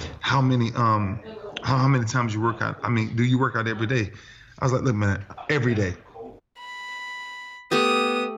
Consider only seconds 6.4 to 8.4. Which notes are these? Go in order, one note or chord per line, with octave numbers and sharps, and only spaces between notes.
B5
A3 B3 G4 D#6